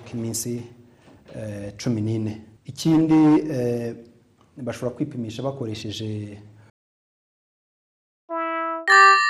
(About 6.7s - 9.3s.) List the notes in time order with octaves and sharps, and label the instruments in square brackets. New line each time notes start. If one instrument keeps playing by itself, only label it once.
[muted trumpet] E4
[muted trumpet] G4 [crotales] D6 A6 A#6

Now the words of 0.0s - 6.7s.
k'iminsi eh, cumi n'ine. Ikindi eh, bashobora kwipimisha bakoresheje